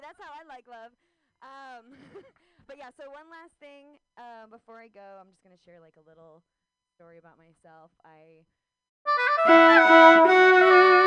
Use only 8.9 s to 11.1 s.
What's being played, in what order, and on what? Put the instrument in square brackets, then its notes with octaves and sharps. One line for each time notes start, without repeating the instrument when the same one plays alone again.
[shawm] D5
B4
D5
E5
[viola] E4 [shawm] F#5
[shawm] F#5
A5
F#5
[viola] E4
[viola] F#4 [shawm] F#5
[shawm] F#5
E5
D5